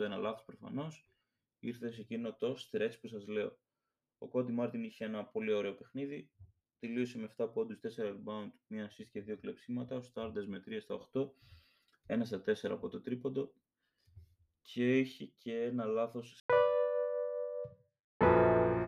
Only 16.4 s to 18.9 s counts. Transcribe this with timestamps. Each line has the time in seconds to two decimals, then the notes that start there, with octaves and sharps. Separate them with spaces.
16.50 B4 D5
18.21 A#1 F#2 F3 A4 B4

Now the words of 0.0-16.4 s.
ένα λάθος προφανώς ήρθε σε εκείνο το stretch που σας λέω. Ο Κόντι Μάρτιν είχε ένα πολύ ωραίο παιχνίδι τελείωσε με 7 πόντους, 4 rebound, 1 assist και 2 κλεψίματα. Ο Stardust με 3 στα 8, 1 στα 4 από το τρίποντο και έχει και ένα λάθος